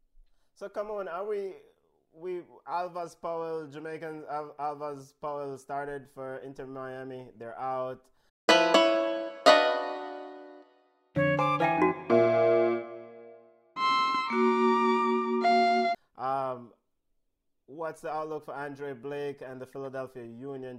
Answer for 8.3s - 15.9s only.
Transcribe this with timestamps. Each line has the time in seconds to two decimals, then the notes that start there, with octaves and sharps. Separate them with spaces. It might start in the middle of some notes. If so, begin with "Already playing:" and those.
8.49 F3 E4 B4
8.74 E4 C#5
9.46 D4 F#4 B4 D#5 F5
11.16 F2 D3 C#5
11.39 C5 G#5 D6
11.60 E3 B4 E5 G5 G#5
11.77 F2 D#4 F#4
12.10 A#2 E5
13.78 C6 E6
14.30 A#3 F#4 A#5 D6
15.42 F5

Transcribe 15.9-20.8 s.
Um, what's the outlook for Andre Blake and the Philadelphia Union,